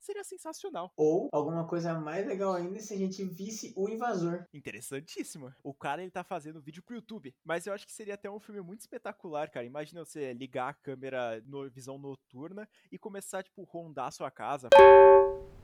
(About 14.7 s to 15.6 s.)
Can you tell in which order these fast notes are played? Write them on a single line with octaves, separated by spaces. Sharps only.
C#5 A5 G4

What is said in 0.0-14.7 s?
Seria sensacional. Ou alguma coisa mais legal ainda se a gente visse o invasor. Interessantíssimo. O cara, ele tá fazendo vídeo pro YouTube. Mas eu acho que seria até um filme muito espetacular, cara. Imagina você ligar a câmera no visão noturna e começar, tipo, rondar a sua casa,